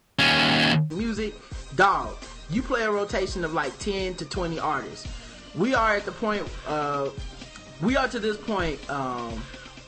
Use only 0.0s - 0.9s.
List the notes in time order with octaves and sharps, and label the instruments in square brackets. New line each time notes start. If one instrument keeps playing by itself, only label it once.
[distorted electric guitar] D#2 C#4